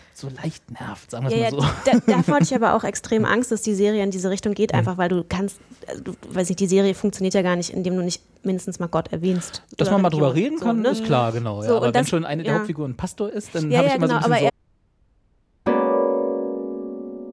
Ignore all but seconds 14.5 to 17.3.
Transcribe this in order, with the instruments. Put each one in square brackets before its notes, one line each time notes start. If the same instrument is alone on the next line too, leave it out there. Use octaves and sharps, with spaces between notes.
[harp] G#3 A#3 B3 C#4 F#4 D5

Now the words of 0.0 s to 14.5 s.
so leicht nervt, sagen wir Ja, es ja, mal so. da, davor hatte ich aber auch extrem Angst, dass die Serie in diese Richtung geht, einfach weil du kannst, also du, weiß nicht, die Serie funktioniert ja gar nicht, indem du nicht mindestens mal Gott erwähnst. Dass man mal drüber reden kann, So, ne? ist klar, genau. So, ja. Aber wenn das- schon eine der ja. Hauptfiguren ein Pastor ist, dann Ja, habe ja, ich immer genau, so ein aber bisschen